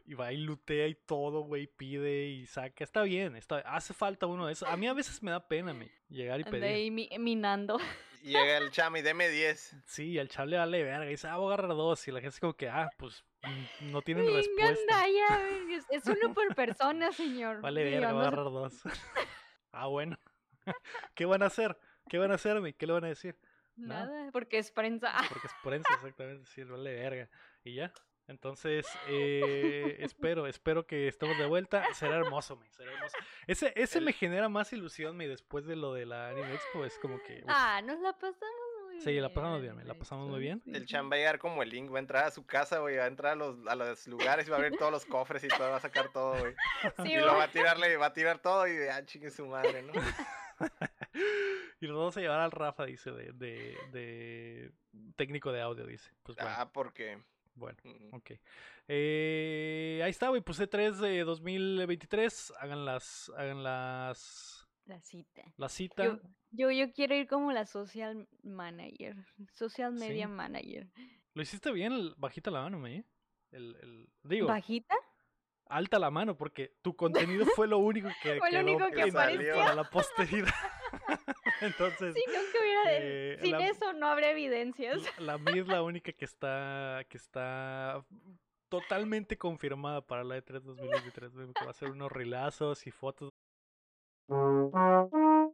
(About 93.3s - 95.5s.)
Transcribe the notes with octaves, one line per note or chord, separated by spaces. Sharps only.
C#3
F#3
D#4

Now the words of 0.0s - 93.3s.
Y va y lootea y todo, güey. Pide y saca. Está bien. Está, hace falta uno de esos. A mí a veces me da pena, me, llegar y pedir. ahí mi- minando. Llega el Cham y deme 10. Sí, y al Cham le vale verga. Y dice, ah, voy a agarrar dos. Y la gente es como que, ah, pues mm, no tienen Venga, respuesta. anda, ya, es- Es uno por persona, señor. Vale verga, voy a agarrar dos. ah, bueno. ¿Qué van a hacer? ¿Qué van a hacer, me? ¿Qué le van a decir? Nada. Nada, porque es prensa. Porque es prensa, exactamente, sí, vale verga. Y ya. Entonces, eh, espero, espero que estemos de vuelta. Será hermoso, me, será hermoso. Ese, ese me genera más ilusión, me, después de lo de la Anime Expo. Es como que. uf, Ah, nos la pasamos muy Sí, bien. la pasamos bien, me la pasamos muy bien. El Cham va a llegar como el Link, va a entrar a su casa, güey. Va a entrar a los, a los lugares y va a abrir todos los cofres y todo, va a sacar todo, güey. Sí, Y lo va a tirarle, va a tirar todo y ah, chingue su madre, ¿no? y nos vamos a llevar al Rafa, dice, de, de, de técnico de audio, dice. Pues bueno, Ah, porque. bueno. Ok. Eh, ahí está, güey. Puse 3 de 2023. Hagan las. Hagan las. La cita. La cita. Yo, yo, yo quiero ir como la social manager. Social Sí. media manager. Lo hiciste bien, el- bajita la mano, me. El, el- digo, ¿Bajita? alta la mano, porque tu contenido fue lo único que Fue lo quedó único que apareció. para la posteridad. Entonces, Si no que hubiera. eh, sin la- eso no habría evidencias. la mía es la única que está que está totalmente confirmada para la E3 2023, güey, que va a ser unos rilazos y fotos.